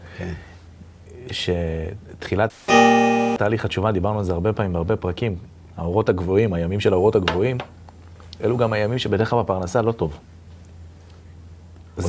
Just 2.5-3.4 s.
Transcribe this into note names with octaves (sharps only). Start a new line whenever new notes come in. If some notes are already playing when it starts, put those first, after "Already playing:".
A#2 G3 D#5